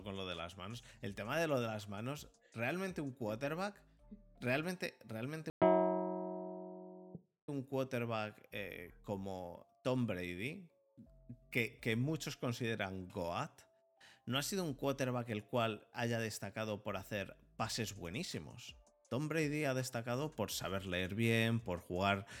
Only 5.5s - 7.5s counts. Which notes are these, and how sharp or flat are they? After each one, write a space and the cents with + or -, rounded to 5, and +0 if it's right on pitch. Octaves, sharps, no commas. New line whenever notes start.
F#3 -10 E4 -45